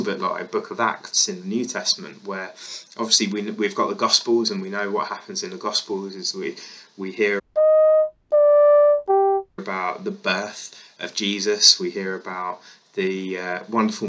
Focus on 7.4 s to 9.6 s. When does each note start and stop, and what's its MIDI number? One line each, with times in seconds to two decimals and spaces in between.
7.57 8.04 75
8.33 8.98 74
9.09 9.37 67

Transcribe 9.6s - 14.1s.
about the birth of Jesus, we hear about the uh, wonderful